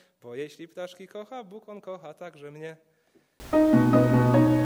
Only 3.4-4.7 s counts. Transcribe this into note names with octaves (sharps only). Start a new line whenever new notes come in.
D#4 D#5
B2
B3 D#5
B2
D#4 C#5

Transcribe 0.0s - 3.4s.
Bo jeśli ptaszki kocha Bóg, On kocha także mnie.